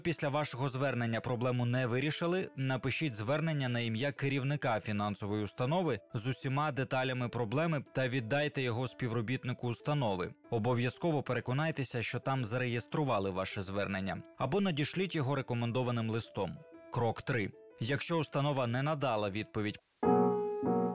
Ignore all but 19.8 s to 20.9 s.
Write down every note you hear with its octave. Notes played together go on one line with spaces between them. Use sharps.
B2 F#3 A#3 G#4
B2 F#3 A#3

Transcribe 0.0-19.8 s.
після вашого звернення проблему не вирішили, напишіть звернення на ім'я керівника фінансової установи з усіма деталями проблеми та віддайте його співробітнику установи. Обов'язково переконайтеся, що там зареєстрували ваше звернення, або надішліть його рекомендованим листом. Крок 3. Якщо установа не надала відповідь